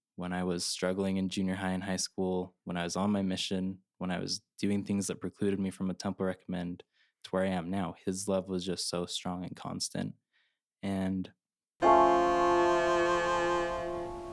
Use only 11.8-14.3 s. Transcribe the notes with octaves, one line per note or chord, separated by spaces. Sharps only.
F3 A3 C#4 F4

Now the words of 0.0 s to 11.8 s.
when i was struggling in junior high and high school when i was on my mission when I was doing things that precluded me from a temple recommend to where I am now. His love was just so strong and constant. And,